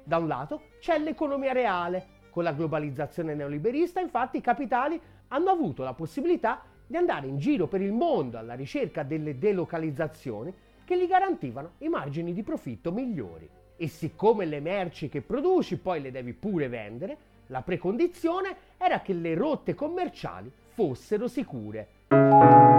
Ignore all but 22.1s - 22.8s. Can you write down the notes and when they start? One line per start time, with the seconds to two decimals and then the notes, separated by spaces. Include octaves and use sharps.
22.11 C#3 E5
22.31 G#5
22.41 B2 D3
22.51 G#5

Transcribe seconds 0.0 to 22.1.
Da un lato c'è l'economia reale. Con la globalizzazione neoliberista, infatti, i capitali hanno avuto la possibilità di andare in giro per il mondo alla ricerca delle delocalizzazioni che gli garantivano i margini di profitto migliori. E siccome le merci che produci poi le devi pure vendere, la precondizione era che le rotte commerciali fossero sicure.